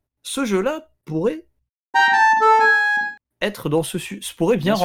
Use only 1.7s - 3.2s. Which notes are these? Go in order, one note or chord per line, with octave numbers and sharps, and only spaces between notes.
G5 A#5
A5
A4
G#5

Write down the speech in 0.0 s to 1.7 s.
ce jeu-là pourrait